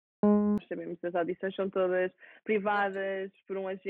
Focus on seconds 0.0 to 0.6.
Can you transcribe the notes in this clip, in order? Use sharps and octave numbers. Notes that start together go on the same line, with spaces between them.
G#3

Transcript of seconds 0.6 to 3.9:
nós sabemos, as audições são todas privadas por um agente.